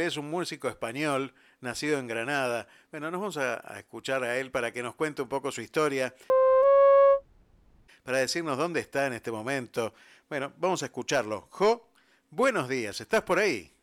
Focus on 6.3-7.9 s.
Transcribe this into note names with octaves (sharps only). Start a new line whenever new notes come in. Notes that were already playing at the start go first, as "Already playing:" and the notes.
Already playing: C5
C#5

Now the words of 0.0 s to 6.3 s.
Es un músico español, nacido en Granada. Bueno, nos vamos a, escuchar a él para que nos cuente un poco su historia,